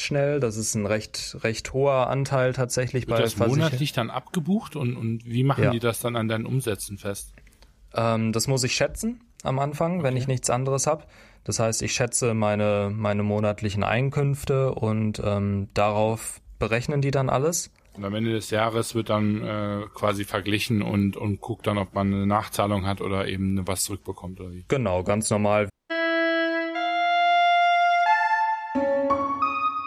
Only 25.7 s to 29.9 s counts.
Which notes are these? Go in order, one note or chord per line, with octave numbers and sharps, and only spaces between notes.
E4
F5
A5
C#4
C#6
D#6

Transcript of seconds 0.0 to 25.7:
schnell. Das ist ein recht recht hoher Anteil tatsächlich Wird bei das monatlich dann abgebucht und, und wie machen Ja. die das dann an deinen Umsätzen fest? Ähm, das muss ich schätzen am Anfang, wenn ich nichts anderes habe. Das heißt, ich schätze meine meine monatlichen Einkünfte und ähm, darauf berechnen die dann alles. Und am Ende des Jahres wird dann äh, quasi verglichen und, und guckt dann, ob man eine Nachzahlung hat oder eben was zurückbekommt oder wie. Genau, ganz normal,